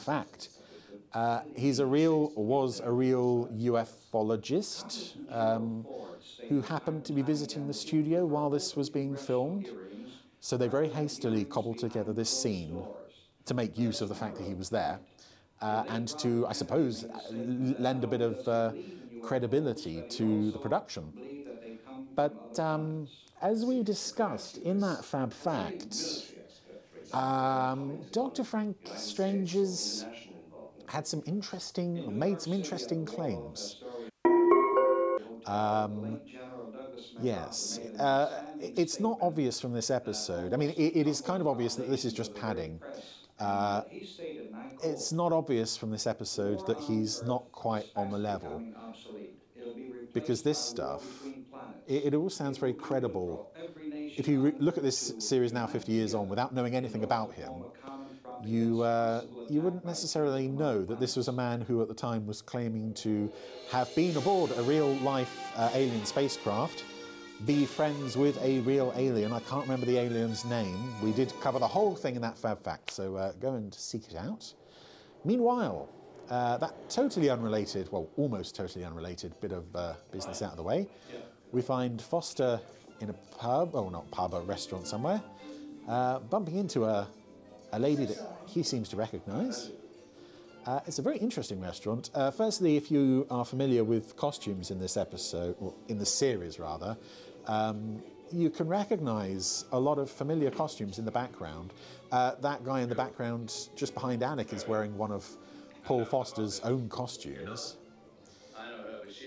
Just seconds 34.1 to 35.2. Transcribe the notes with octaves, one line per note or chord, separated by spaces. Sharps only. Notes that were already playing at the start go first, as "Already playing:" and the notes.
F4
G4
C5